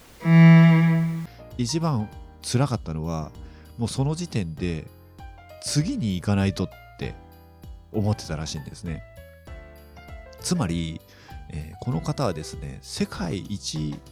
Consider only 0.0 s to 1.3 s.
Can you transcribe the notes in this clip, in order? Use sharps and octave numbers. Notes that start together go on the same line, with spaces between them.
E3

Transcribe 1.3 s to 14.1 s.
一番辛かったのはもうその時点で次に行かないとって思ってたらしいんですね。つまり、えーこの方はですね世界一